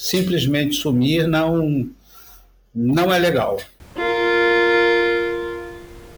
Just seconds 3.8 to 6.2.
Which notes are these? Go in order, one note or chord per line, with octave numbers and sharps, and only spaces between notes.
F4 A#4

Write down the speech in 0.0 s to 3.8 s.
Simplesmente sumir não, não é legal.